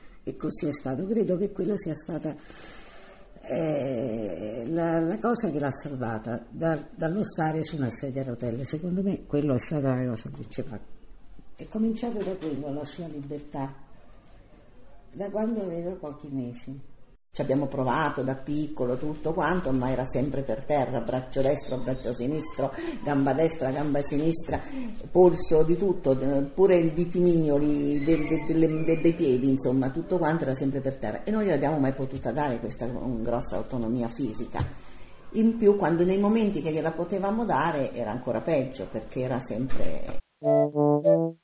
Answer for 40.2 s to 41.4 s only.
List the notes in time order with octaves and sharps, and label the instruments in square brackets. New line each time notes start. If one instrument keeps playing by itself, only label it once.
[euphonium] D3 [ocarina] E5
[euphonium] D3
[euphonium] E3 [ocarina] D5